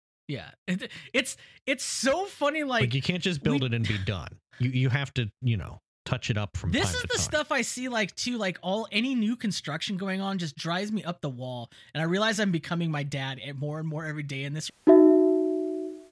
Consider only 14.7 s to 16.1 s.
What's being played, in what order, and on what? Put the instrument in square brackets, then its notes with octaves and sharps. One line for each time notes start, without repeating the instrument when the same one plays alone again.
[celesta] D#4 F#4 E5